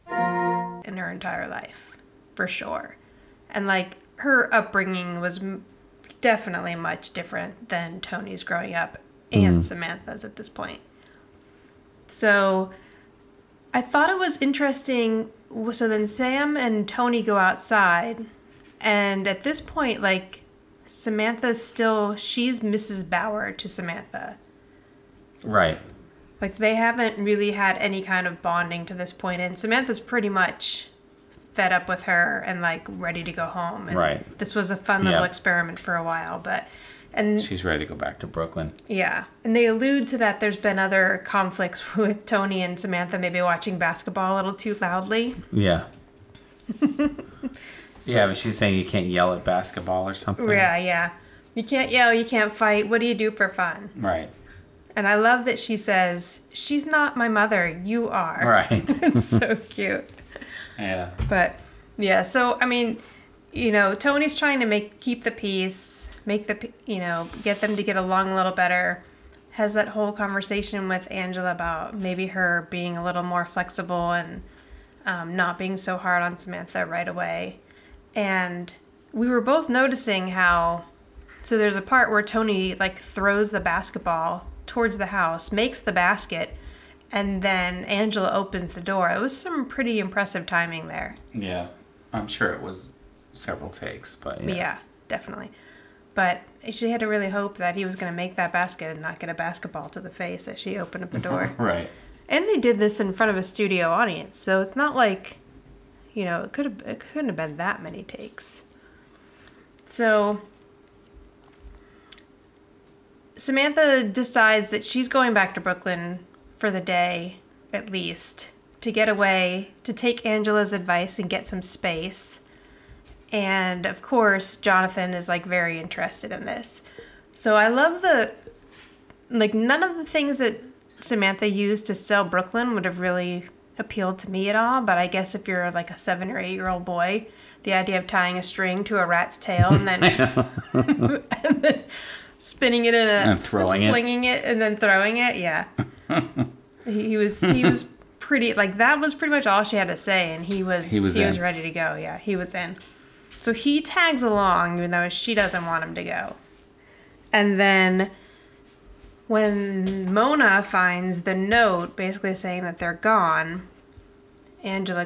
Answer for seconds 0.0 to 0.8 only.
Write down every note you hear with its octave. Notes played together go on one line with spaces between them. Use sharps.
F3 A#3 F4 A#4